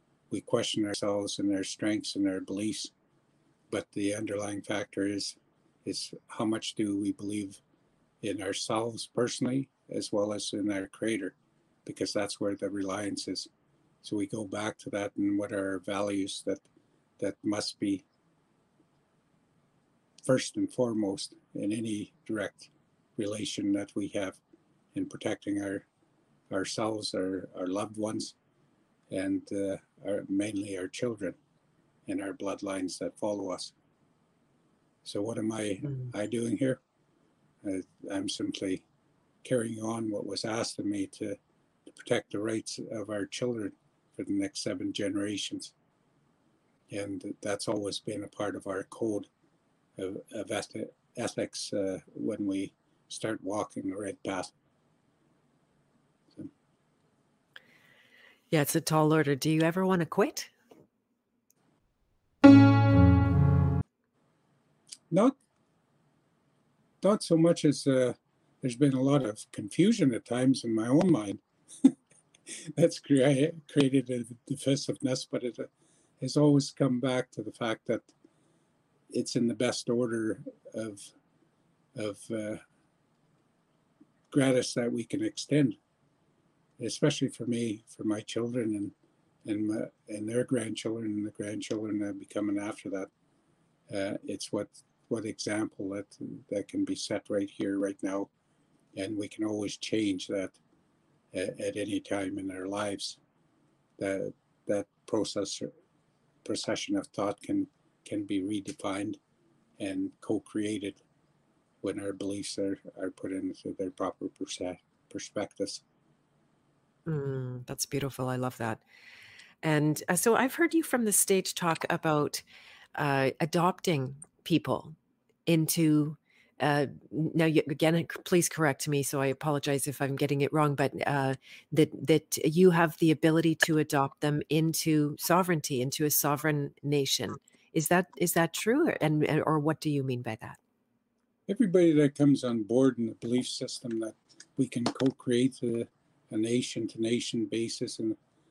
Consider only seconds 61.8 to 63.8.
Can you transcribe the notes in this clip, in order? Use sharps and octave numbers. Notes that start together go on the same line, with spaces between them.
A2 C#4
F2
F2 C#3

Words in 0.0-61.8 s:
we question ourselves and our strengths and our beliefs, but the underlying factor is is how much do we believe in ourselves personally as well as in our creator because that's where the reliance is so we go back to that and what are our values that that must be first and foremost in any direct relation that we have in protecting our ourselves, our, our loved ones, and uh, our, mainly our children and our bloodlines that follow us. So, what am I, mm. I doing here? Uh, I'm simply carrying on what was asked of me to, to protect the rights of our children for the next seven generations. And that's always been a part of our code of, of ethics uh, when we start walking the right path. Yeah, it's a tall order. Do you ever want to quit?